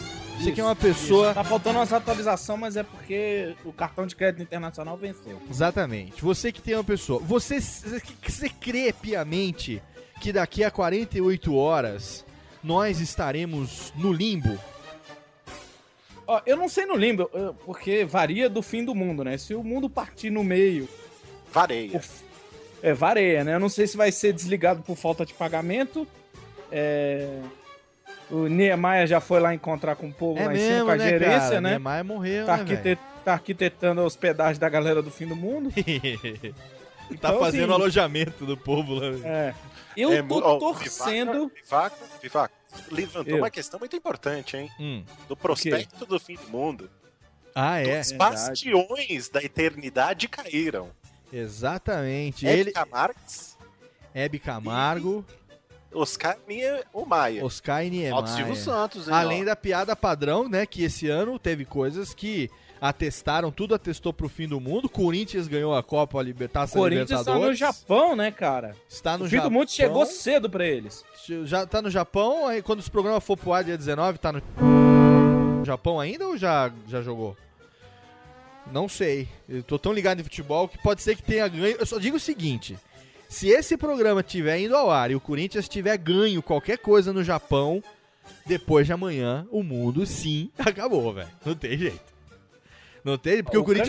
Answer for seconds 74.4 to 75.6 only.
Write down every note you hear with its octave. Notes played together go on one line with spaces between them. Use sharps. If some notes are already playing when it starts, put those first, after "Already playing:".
D3 B3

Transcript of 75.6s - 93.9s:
Japão ainda ou já, já jogou? Não sei. Eu tô tão ligado em futebol que pode ser que tenha ganho. Eu só digo o seguinte: se esse programa tiver indo ao ar e o Corinthians tiver ganho qualquer coisa no Japão, depois de amanhã, o mundo sim acabou, velho. Não tem jeito. Não tem, porque o, o Corinthians.